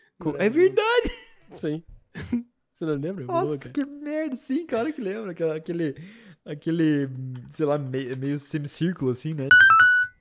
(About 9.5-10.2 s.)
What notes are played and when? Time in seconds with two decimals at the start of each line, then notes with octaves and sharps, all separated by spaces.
9.51 F#6
9.61 G6
9.70 E6
9.80 F#6